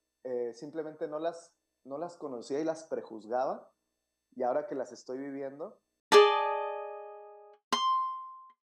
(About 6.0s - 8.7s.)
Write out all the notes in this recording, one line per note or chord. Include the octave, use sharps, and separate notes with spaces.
G#4 D5 D#5 A5
C6